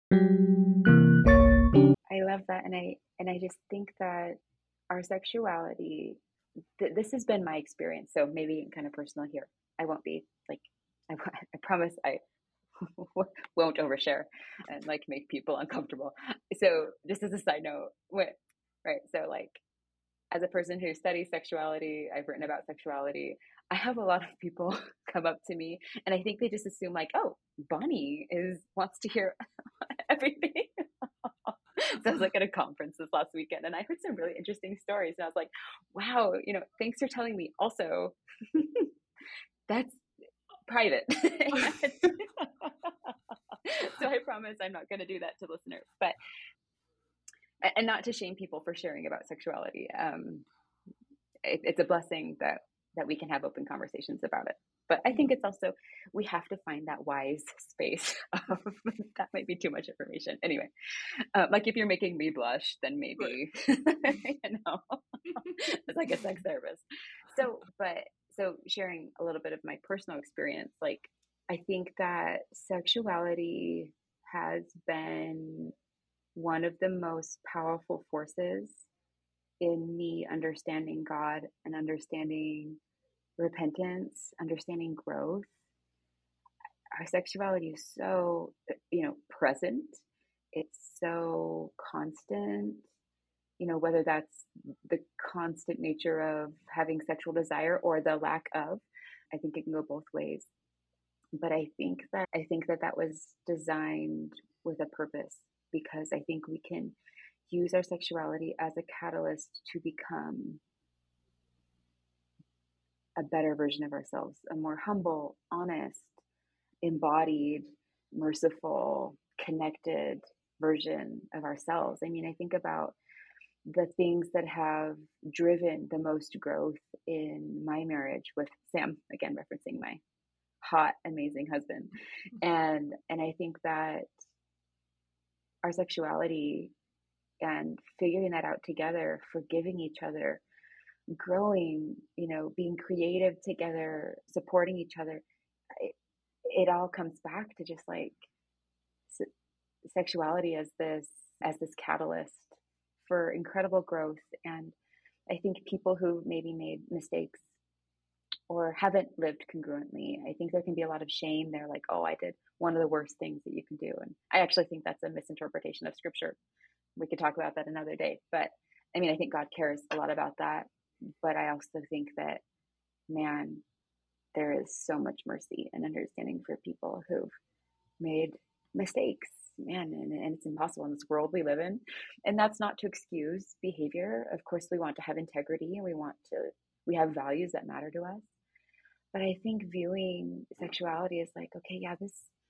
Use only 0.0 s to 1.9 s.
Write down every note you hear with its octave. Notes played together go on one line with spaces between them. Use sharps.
F#3 G3 G4
C3 E3 A#3 F#6
G1 C2 A#3 C#5 C#6 A6
C#3 F3 C#4 D4 G4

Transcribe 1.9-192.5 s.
I love that. And I, and I just think that our sexuality, th- this has been my experience. So maybe kind of personal here. I won't be like, I, I promise I won't overshare and like make people uncomfortable. So just as a side note, right? So like as a person who studies sexuality, I've written about sexuality. I have a lot of people come up to me and I think they just assume like, oh, Bonnie is wants to hear everything. so I was like at a conference this last weekend and I heard some really interesting stories. And I was like, wow, you know, thanks for telling me. Also, that's private. so I promise I'm not going to do that to listeners, but and not to shame people for sharing about sexuality. Um, it, it's a blessing that that we can have open conversations about it. But I think it's also we have to find that wise space. Of, that might be too much information. Anyway, uh, like if you're making me blush, then maybe you know it's like a sex therapist. So, but so sharing a little bit of my personal experience, like I think that sexuality has been one of the most powerful forces in me understanding God and understanding repentance, understanding growth. Our sexuality is so, you know, present. It's so constant you know, whether that's the constant nature of having sexual desire or the lack of. I think it can go both ways. But I think that I think that that was designed with a purpose because I think we can use our sexuality as a catalyst to become a better version of ourselves, a more humble, honest, embodied, merciful, connected version of ourselves. I mean, I think about the things that have driven the most growth in my marriage with Sam, again referencing my hot, amazing husband. And and I think that our sexuality and figuring that out together, forgiving each other, growing, you know, being creative together, supporting each other, it, it all comes back to just like sexuality as this as this catalyst for incredible growth. And I think people who maybe made mistakes or haven't lived congruently, I think there can be a lot of shame. They're like, oh, I did one of the worst things that you can do. And I actually think that's a misinterpretation of scripture. we could talk about that another day. But I mean, I think God cares a lot about that. But I also think that, man, there is so much mercy and understanding for people who've made mistakes, man, and, and it's impossible in this world we live in. And that's not to excuse behavior. Of course, we want to have integrity and we want to, we have values that matter to us. But I think viewing sexuality is like, okay, yeah, this